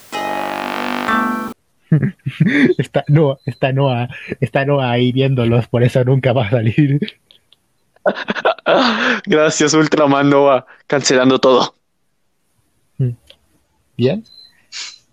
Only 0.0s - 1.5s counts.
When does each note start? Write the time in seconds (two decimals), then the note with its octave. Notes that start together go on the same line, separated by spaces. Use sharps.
0.12 G1 G#4 C#5 D#5 E5
0.59 B3 G5
1.08 A3 D6